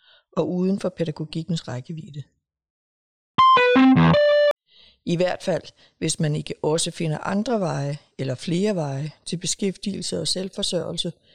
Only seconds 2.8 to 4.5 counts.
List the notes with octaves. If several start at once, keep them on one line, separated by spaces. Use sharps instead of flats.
C6
B4
C4
E2
D5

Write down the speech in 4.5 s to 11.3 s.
I hvert fald, hvis man ikke også finder andre veje eller flere veje til beskæftigelse og selvforsørgelse